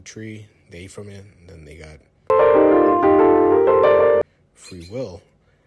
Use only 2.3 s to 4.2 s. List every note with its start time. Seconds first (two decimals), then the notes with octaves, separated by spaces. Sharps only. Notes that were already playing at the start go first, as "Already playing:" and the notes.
Already playing: A4 C5
2.39 A#4 D5
2.54 D#4 G4
2.71 F4
2.87 F4
3.03 D#4 G4
3.19 F4 A4
3.51 G4 A#4
3.67 A4 C5
3.83 A#4 D5
3.99 A#4 D5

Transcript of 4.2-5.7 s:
free will.